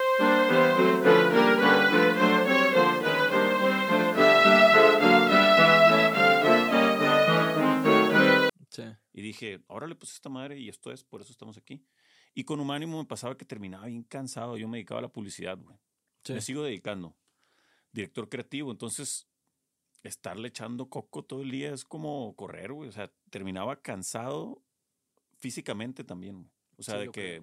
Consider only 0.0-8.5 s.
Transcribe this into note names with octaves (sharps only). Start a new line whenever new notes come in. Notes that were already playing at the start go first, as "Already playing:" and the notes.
Already playing: C5
G3 A#3 D4
E3 G3 B3
F#3 A3 C4
D3 F3 A3 C#4 B4
G3 A#3 D4 A#4
D3 G3 A#3 C#4 B4
D3 F3 A3
F#3 A3 D4 C5
G3 C4 C#5
D3 F3 A#3 C5
D#3 G#3 C#4 B4
D#3 G3 A#3 D4 C5
G3 C4
F3 A3 D4
D3 G3 B3 D4 E5
G3 A#3 D4
D3 F3 G#3
D3 F#3 A#3 F5
G3 B3 D4 E5
E3 G#3 B3
E3 A3 C#4
D3 G3 C4 F5
D3 F3 A#3 E5
G3 A#3 C#4 D#5
D3 G3 B3 D4 D#5
E3 A3 C#4
D#3 G#3 C4
D#3 F#3 A3 C#5
D#3 G3 C4 B4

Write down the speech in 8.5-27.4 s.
Sí. Y dije, órale, pues esta madre y esto es, por eso estamos aquí. Y con Humánimo me pasaba que terminaba bien cansado. Yo me dedicaba a la publicidad, güey. Sí. Me sigo dedicando. Director creativo. Entonces, estarle echando coco todo el día es como correr, güey. O sea, terminaba cansado físicamente también, güey. O sea, Sí, de que creo.